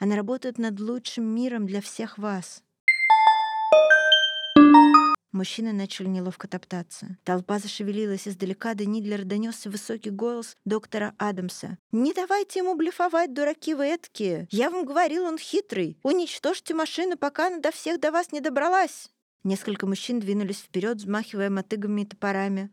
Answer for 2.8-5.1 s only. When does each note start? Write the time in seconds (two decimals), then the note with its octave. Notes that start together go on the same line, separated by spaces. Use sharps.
2.88 C7
3.10 A5
3.27 A5
3.72 D#5
3.90 G6
4.12 G7
4.56 D4
4.74 A#5
4.94 D#6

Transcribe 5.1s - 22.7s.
Мужчины начали неловко топтаться. Толпа зашевелилась издалека, до Нидлера донесся высокий голос доктора Адамса. «Не давайте ему блефовать, дураки вы эткие! Я вам говорил, он хитрый! Уничтожьте машину, пока она до всех до вас не добралась!» Несколько мужчин двинулись вперед, взмахивая мотыгами и топорами.